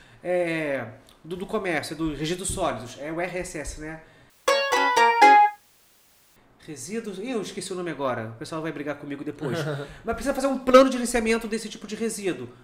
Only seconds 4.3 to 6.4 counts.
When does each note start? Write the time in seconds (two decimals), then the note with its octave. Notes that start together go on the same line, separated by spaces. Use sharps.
4.48 A#3 C#5 C#6
4.72 C#4 F#4 B4 B5
4.97 A#3 A#4 A#5
5.22 C#4 F#4 G#4 G#5